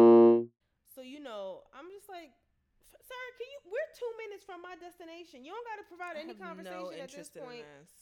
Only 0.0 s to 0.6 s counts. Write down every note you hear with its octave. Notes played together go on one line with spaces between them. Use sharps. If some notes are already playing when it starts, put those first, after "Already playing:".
Already playing: A#2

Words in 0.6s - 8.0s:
So, you know, I'm just like, sir, can you, we're two minutes from my destination. You don't got to provide any conversation no at this point. this.